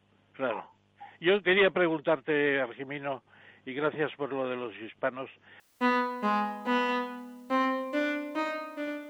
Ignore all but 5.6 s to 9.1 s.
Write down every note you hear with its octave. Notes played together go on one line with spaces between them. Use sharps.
B3
G#3
B3
C4
D4
D#4
D4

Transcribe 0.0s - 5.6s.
Claro. Yo quería preguntarte, Argimino, y gracias por lo de los hispanos,